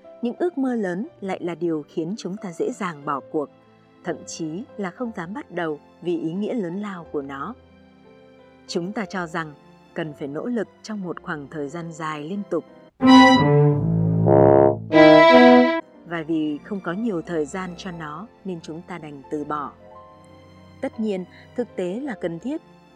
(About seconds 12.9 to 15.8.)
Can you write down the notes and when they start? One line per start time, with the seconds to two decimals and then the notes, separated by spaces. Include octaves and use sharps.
13.04 C4 B5
13.40 D3
13.77 A1
14.26 C#2
14.93 D#3 E4
15.31 B3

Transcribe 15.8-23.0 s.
và vì không có nhiều thời gian cho nó, nên chúng ta đành từ bỏ. Tất nhiên, thực tế là cần thiết.